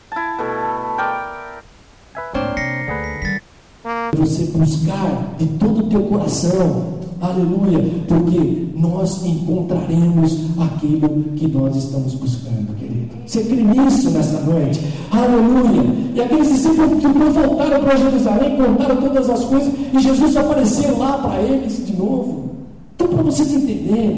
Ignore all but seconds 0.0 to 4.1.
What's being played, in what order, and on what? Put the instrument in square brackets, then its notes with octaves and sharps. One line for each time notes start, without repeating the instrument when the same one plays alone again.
[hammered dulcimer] E4 A5
B2 A3 A4
A#4 D5 G5
[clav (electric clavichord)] B4 E5 G#5
[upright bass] C#2 A2 [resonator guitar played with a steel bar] A#3 D4 C5 [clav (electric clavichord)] C4 C#5
[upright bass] C3 [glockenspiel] A#6 C7 C#7
[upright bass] D2 [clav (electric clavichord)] D3 G#4 B4
[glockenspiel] B6
[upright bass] D#3 G3 [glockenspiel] A6 B6
[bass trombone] A#3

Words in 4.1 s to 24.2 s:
você buscar de todo o teu coração Aleluia, porque nós encontraremos aquilo que nós estamos buscando, querido. Você crê nisso nessa noite? Aleluia. E aqueles discípulos que voltaram para Jerusalém, contaram todas as coisas, e Jesus apareceu lá para eles de novo. Então, para vocês entenderem,